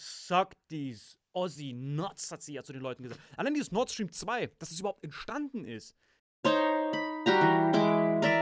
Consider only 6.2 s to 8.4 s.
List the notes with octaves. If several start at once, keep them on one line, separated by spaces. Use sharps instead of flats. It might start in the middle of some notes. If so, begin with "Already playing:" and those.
D#4 C5 C#5
B5
G3 F#4 G4 A#5
E3
E3 G#3 E4 D6
A#4 D5 E5